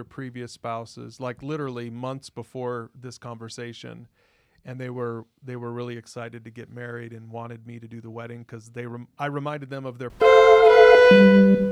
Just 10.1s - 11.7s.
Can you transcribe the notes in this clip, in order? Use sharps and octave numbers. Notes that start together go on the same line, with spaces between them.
A4 C5 F5
B4
G3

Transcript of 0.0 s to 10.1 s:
previous spouses like literally months before this conversation and they were they were really excited to get married and wanted me to do the wedding cuz they rem- I reminded them of their